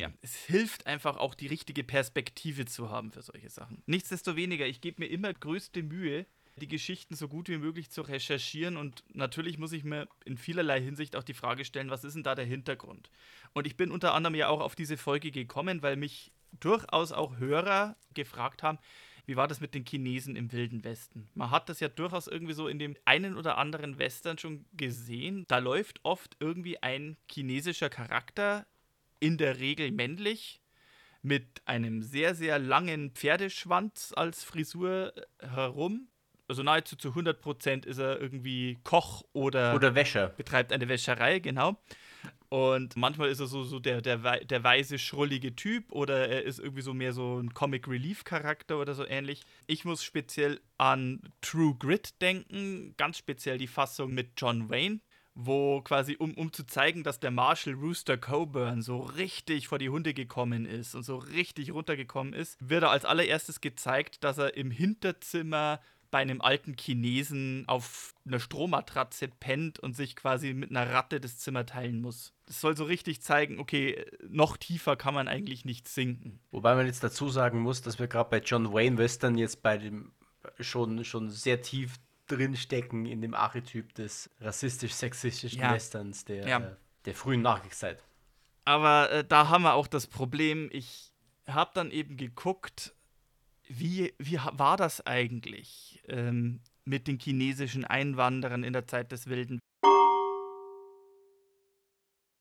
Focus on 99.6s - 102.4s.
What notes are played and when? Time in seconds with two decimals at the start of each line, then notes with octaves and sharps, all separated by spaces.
99.83 G4 F#5 A#5 C#6 D6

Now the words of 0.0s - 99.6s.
Ja, es hilft einfach auch die richtige Perspektive zu haben für solche Sachen. Nichtsdestoweniger, ich gebe mir immer größte Mühe, die Geschichten so gut wie möglich zu recherchieren und natürlich muss ich mir in vielerlei Hinsicht auch die Frage stellen, was ist denn da der Hintergrund? Und ich bin unter anderem ja auch auf diese Folge gekommen, weil mich durchaus auch Hörer gefragt haben, wie war das mit den Chinesen im Wilden Westen? Man hat das ja durchaus irgendwie so in dem einen oder anderen Western schon gesehen. Da läuft oft irgendwie ein chinesischer Charakter, in der Regel männlich, mit einem sehr, sehr langen Pferdeschwanz als Frisur herum. Also nahezu zu 100% ist er irgendwie Koch oder, oder Wäscher. Betreibt eine Wäscherei, genau. Und manchmal ist er so, so der, der, der weise, schrullige Typ oder er ist irgendwie so mehr so ein Comic Relief Charakter oder so ähnlich. Ich muss speziell an True Grit denken, ganz speziell die Fassung mit John Wayne, wo quasi, um, um zu zeigen, dass der Marshall Rooster Coburn so richtig vor die Hunde gekommen ist und so richtig runtergekommen ist, wird er als allererstes gezeigt, dass er im Hinterzimmer bei einem alten Chinesen auf einer Strohmatratze pennt und sich quasi mit einer Ratte das Zimmer teilen muss. Das soll so richtig zeigen, okay, noch tiefer kann man eigentlich nicht sinken. Wobei man jetzt dazu sagen muss, dass wir gerade bei John Wayne Western jetzt bei dem schon, schon sehr tief drin stecken in dem Archetyp des rassistisch-sexistischen ja. Westerns der, ja. äh, der frühen Nachkriegszeit. Aber äh, da haben wir auch das Problem, ich habe dann eben geguckt, wie, wie war das eigentlich ähm, mit den chinesischen Einwanderern in der Zeit des Wilden